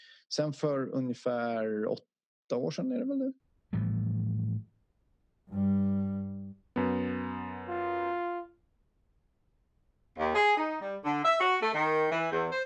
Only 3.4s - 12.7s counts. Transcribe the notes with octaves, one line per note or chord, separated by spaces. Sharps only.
A2 E3 F3 G3
G2 G3
F#2 B3
F4
D#2
G#4
D#4
G3
D3
E5
F#4
A3
D#3
E3
E2
C5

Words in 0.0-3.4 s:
Sen för ungefär åtta år sedan är det väl nu?